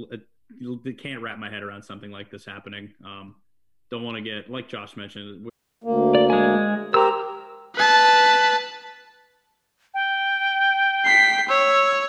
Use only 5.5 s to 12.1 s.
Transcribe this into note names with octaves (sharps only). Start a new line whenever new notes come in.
D2 A#3
D5
G#3 G#5
G4 A#4 C5 A#5 E6
B4 A5
G5
B6 C7
C#5 E6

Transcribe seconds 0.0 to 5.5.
It, it can't wrap my head around something like this happening. Um, don't want to get like Josh mentioned.